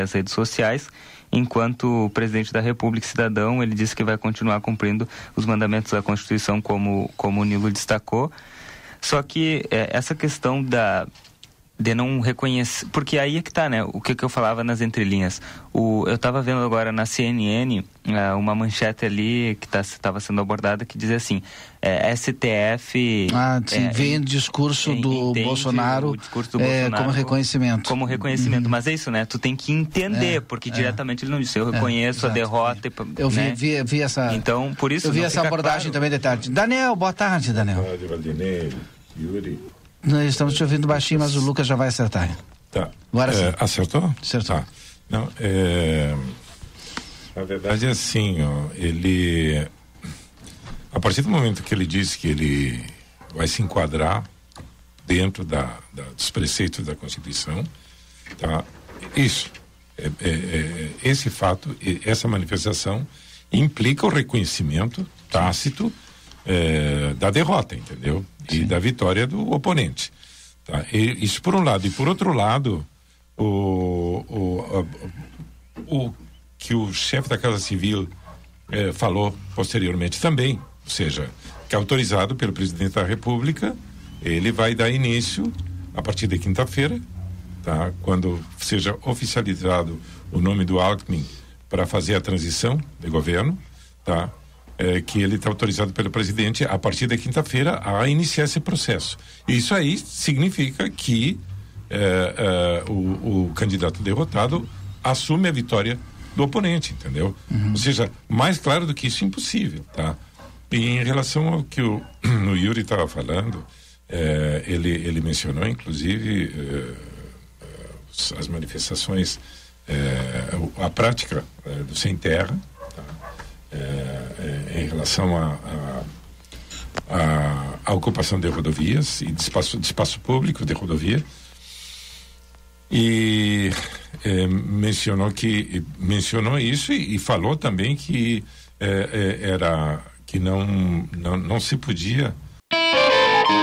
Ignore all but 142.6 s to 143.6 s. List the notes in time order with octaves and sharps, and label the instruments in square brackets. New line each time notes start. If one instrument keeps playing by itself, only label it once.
[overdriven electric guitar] E4
[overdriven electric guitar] C#4 D5 [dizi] C5
[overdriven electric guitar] A4 B4
[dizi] G#5
[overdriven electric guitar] D#4 C6 [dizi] A#5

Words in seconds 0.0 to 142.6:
as redes sociais, enquanto o presidente da República cidadão, ele disse que vai continuar cumprindo os mandamentos da Constituição, como, como o Nilo destacou, só que é, essa questão da, de não reconhecer, porque aí é que tá, né? O que, que eu falava nas entrelinhas. O, eu estava vendo agora na CNN uh, eh, uma manchete ali que estava tá, sendo abordada que dizia assim: é, STF. Ah, sim, é, vem o discurso do Bolsonaro, discurso do é, Bolsonaro como reconhecimento. Como reconhecimento, uhum. mas é isso, né? Tu tem que entender, é, porque é. diretamente ele não disse: eu reconheço a derrota. Eu vi, né? vi, vi, essa. Então, por isso. Eu vi essa abordagem claro. também de tarde. Daniel, boa tarde, Daniel. Boa tarde, Valdinei, Yuri. Nós estamos te ouvindo baixinho, mas o Lucas já vai acertar. Tá. Agora sim. É, acertou? Acertou. Tá. Não, é... Na verdade é assim, ó, ele... A partir do momento que ele disse que ele vai se enquadrar dentro da, da dos preceitos da Constituição, tá? Isso, é, é, é, esse fato, essa manifestação implica o reconhecimento tácito é, da derrota, entendeu? E da vitória do oponente. Tá? E, isso por um lado. E por outro lado, o, o, o, o que o chefe da Casa Civil é, falou posteriormente também, ou seja, que é autorizado pelo presidente da República, ele vai dar início a partir de quinta-feira, tá? Quando seja oficializado o nome do Alckmin para fazer a transição de governo, tá? É, que ele está autorizado pelo presidente a partir da quinta-feira a iniciar esse processo. Isso aí significa que é, é, o, o, candidato derrotado assume a vitória do oponente, entendeu? Uhum. Ou seja, mais claro do que isso, impossível, tá? E em relação ao que o, o Yuri estava falando, é, ele, ele mencionou, inclusive, é, é, as manifestações, a prática do sem terra? É, é, em relação à a, a, a, ocupação de rodovias e de espaço, de espaço público de rodovia. E é, mencionou que mencionou isso e, e falou também que é, é, era que não, não não se podia